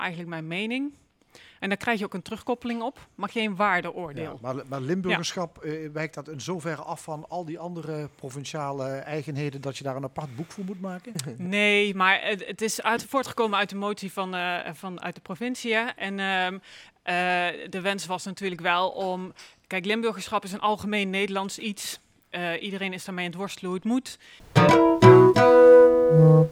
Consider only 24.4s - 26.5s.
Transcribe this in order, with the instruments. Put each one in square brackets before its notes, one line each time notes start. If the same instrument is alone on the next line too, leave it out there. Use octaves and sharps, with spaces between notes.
[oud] D3 D#3 F3
E4 F#4 A#4
[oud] B2 F#3 E4 [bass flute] F#4
[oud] B3 E4 [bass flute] B4
[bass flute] D#3